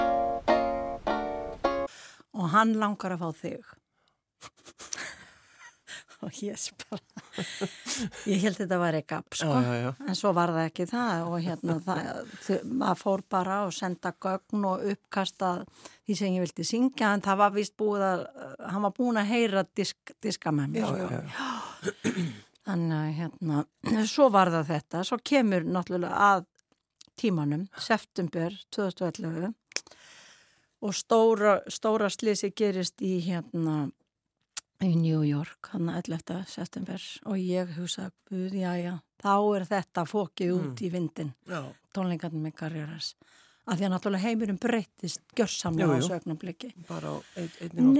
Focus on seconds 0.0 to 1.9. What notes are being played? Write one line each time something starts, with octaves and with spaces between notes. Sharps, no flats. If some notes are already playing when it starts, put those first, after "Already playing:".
Already playing: A#3 C#4 F4 A#4 D5
A#3 C#4 F4 A#4 D#5
A3 D4 F#4 A#4
C#4 F4 G#4 C#5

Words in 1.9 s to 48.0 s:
og hann langar að fá þig og ég spara ég held þetta var ekki upp sko. en svo var það ekki það og hérna það, maður fór bara og senda gögn og uppkasta því sem ég vildi syngja en það var vist búið að hann var búin að heyra disk, diska með mér Já, sko. já, já. Þannig að hérna, svo var það þetta, svo kemur náttúrulega að tímanum, september 2011 og stóra, stóra slisi gerist í hérna í New York, hann 11. september og ég hugsa, já, já, þá er þetta fókið út í vindin, já. tónleikarnir með karriéras. Af því að náttúrulega heimurinn breyttist gjörsamlega á einni nóttu.